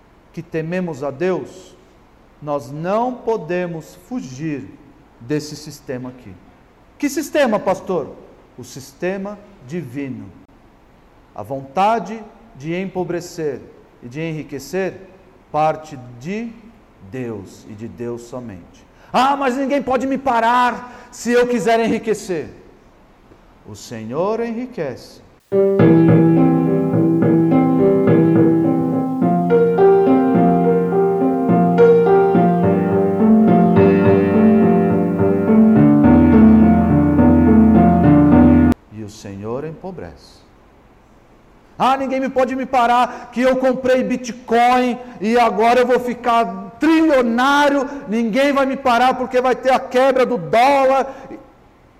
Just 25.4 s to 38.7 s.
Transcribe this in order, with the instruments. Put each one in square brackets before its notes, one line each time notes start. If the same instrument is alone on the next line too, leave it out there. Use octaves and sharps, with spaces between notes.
[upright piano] G3
E3
E3
C4
G3
E3
E3
C4
G3
E3
E3
C4
C4
F3
A#4
G4
C4
F3
A#4
G4
C4
F3
A#4
G4
F3
G2
G2
A3
F3
G2
G2
A3
F3
G2
G2
A3
D3
E2
A3
F3
D3
E2
A3
F3
D3
E2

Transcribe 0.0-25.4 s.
que tememos a Deus, nós não podemos fugir desse sistema aqui. Que sistema, pastor? o sistema divino. A vontade de empobrecer e de enriquecer parte de Deus e de Deus somente. Ah, mas ninguém pode me parar se eu quiser enriquecer. O Senhor enriquece